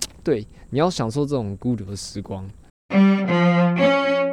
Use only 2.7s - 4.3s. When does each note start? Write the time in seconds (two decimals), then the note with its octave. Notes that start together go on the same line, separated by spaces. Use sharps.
2.89 G3
3.27 F3
3.77 C#4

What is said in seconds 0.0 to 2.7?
对你要享受这种孤独的时光，